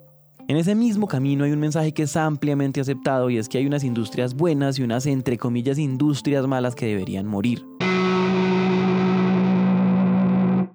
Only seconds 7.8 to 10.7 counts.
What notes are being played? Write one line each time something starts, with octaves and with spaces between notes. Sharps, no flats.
C2 F#3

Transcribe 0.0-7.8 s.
En ese mismo camino hay un mensaje que es ampliamente aceptado y es que hay unas industrias buenas y unas entre comillas industrias malas que deberían morir.